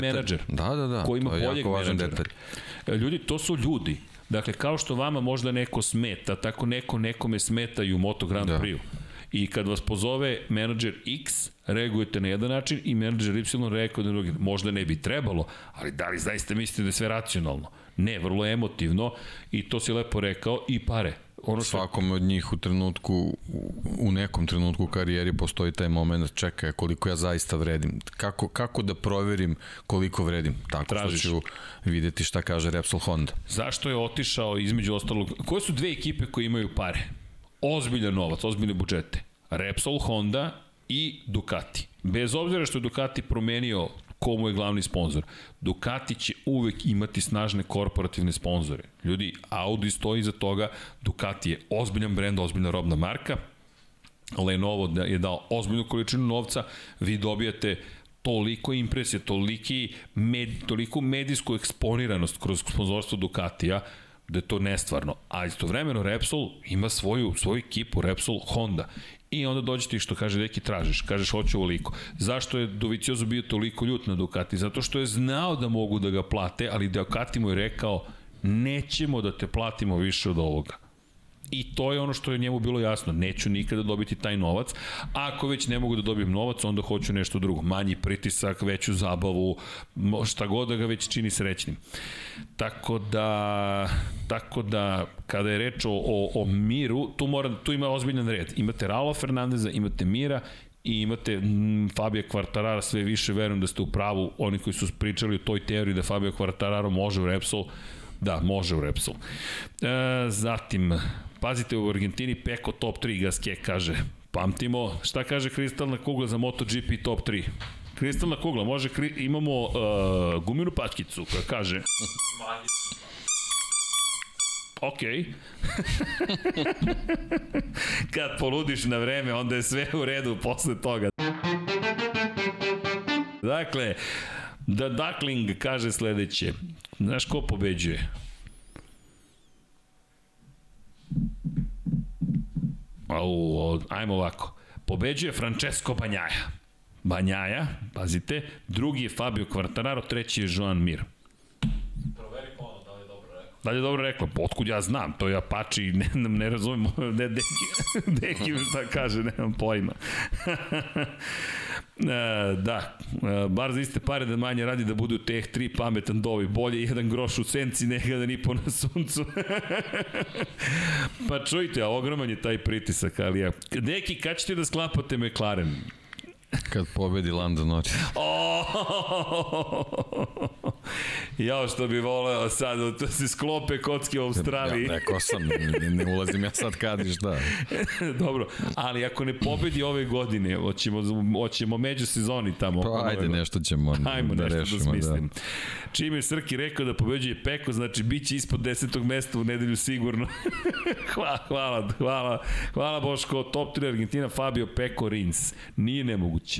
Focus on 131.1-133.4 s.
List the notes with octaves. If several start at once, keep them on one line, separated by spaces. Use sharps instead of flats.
D#3
F3
G3
A3
A#3
A3
G3
G3
G3
D4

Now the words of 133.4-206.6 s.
Dakle, da Duckling kaže sledeće, znaš ko pobeđuje? Au, ajmo ovako. Pobeđuje Francesco Banjaja. Banjaja, pazite, drugi je Fabio Quartararo, treći je Joan Mir. Da li je dobro rekla? Otkud ja znam? To je Apache, ne, ne, razumem. Ne, deki, deki šta kaže, nemam pojma. e, da, e, bar za iste pare da manje radi da budu teh tri pametan dovi. Bolje jedan groš u senci nego jedan i po na suncu. pa čujte, ogroman je taj pritisak, ali ja, neki, kad ćete da sklapate McLaren? Kad pobedi Lando Norris. Oh! Jao što bi voleo sad da se sklope kocke u Australiji. Ja, rekao sam, ne, ne ulazim ja sad kad i šta. Dobro, ali ako ne pobedi ove godine, hoćemo, hoćemo među sezoni tamo. Pa ajde, godine. nešto ćemo Ajmo da nešto rešimo. da smislim. Da. Čim je Srki rekao da pobeđuje Peko, znači bit će ispod desetog mesta u nedelju sigurno. hvala, hvala, hvala, hvala Boško, top 3 Argentina, Fabio Peko Rins. Nije nemoguće,